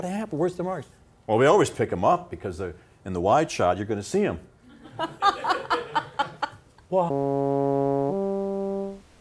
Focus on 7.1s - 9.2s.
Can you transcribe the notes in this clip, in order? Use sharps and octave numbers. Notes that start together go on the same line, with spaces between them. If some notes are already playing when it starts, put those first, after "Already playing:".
Already playing: C#3
G3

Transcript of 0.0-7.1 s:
happened? Where's the marks? Well, we always pick them up because they're, in the wide shot, you're going to see them. well,